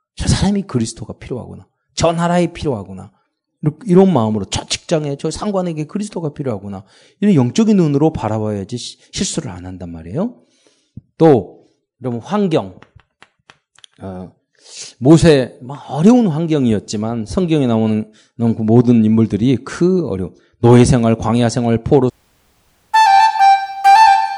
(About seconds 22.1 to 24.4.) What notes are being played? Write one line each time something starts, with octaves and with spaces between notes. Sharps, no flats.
A5
G5
A5
G5
G5
A5
G5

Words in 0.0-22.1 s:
저 사람이 그리스도가 필요하구나. 저 나라에 필요하구나. 이런 마음으로 저 직장에 저 상관에게 그리스도가 필요하구나. 이런 영적인 눈으로 바라봐야지 실수를 안 한단 말이에요. 또 여러분 환경 어, 모세 어려운 환경이었지만 성경에 나오는 그 모든 인물들이 그 어려운 노예 생활, 광야 생활, 포로